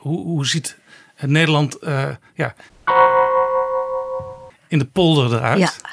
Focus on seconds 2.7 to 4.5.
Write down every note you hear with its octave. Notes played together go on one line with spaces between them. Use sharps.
C5 F#5 A#5 B5 C#6 F#6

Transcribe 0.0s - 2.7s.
hoe, hoe ziet het Nederland ja,